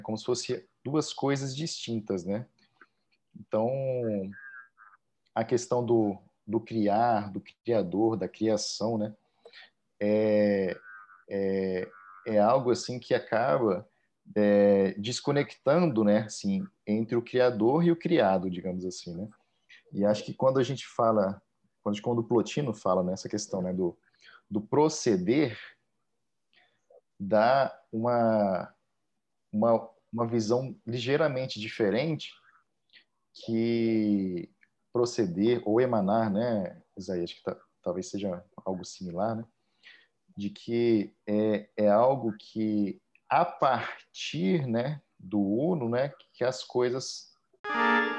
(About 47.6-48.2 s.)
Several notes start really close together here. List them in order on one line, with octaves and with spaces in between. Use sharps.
G#4 D4 A#3 A4